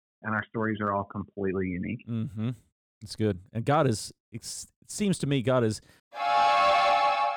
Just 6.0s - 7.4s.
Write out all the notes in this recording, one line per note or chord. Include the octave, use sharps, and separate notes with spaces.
D5 F5 G5 G#5 C#6 E6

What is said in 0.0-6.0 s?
and our stories are all completely unique. Mm-hmm. It's good. And God is, it seems to me, God is